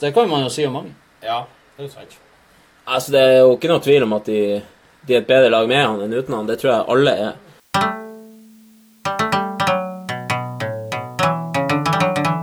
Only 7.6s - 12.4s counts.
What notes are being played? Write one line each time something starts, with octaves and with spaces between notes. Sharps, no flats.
G3
A3
G3
A3
G3
G3
F#3
B2
B2
A2
B2
E3 F#3
C#3
D3
E3
G3
F#3
D3
E3